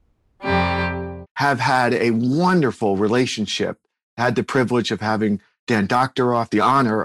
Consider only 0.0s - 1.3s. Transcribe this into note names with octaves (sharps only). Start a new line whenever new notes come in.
F2 C3 G3 G4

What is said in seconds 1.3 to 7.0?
have had a wonderful relationship. Had the privilege of having Dan Doctoroff, the honor